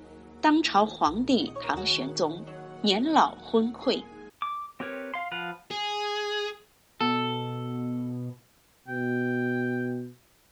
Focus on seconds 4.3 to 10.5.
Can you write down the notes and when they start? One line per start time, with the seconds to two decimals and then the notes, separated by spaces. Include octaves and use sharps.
4.42 D6
4.80 C4 G4 A#4 B4 C#5
5.14 F5 C6
5.31 F3 B4 F5 F#5
5.71 G#4
7.01 B2 A4
8.88 B2 G5